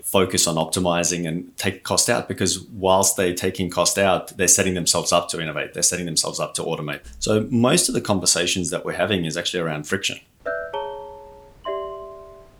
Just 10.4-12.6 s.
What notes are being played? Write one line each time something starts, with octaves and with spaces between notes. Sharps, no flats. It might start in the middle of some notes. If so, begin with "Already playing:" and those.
B4 D5 E5 E6 F#6 G6
G#4 C#5 A5 A#5 G7
G4 D5 E5 C6 F#7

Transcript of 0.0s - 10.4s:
focus on optimizing and take cost out because whilst they're taking cost out, they're setting themselves up to innovate. They're setting themselves up to automate. So most of the conversations that we're having is actually around friction.